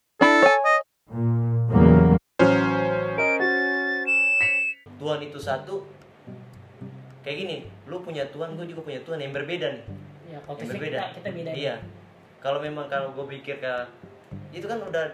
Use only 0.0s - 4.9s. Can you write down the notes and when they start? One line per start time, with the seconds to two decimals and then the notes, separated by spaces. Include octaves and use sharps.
0.21 D4 E4 A4
0.42 C#5 G#5
0.65 D#5
1.12 A#2
1.69 E2 C#3 F#3 G3 A#3
2.39 A1 F#3 C#4 C5 F6
3.18 A#4 D#5 D7
3.40 F#4 A6
4.07 E7
4.41 B6 C#7 F7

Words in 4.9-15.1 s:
Tuhan itu satu kayak gini, lu punya Tuhan, gue juga punya Tuhan yang berbeda nih ya yang berbeda. kita kita beda Iya. Kalau memang kalau gue pikir ke itu kan udah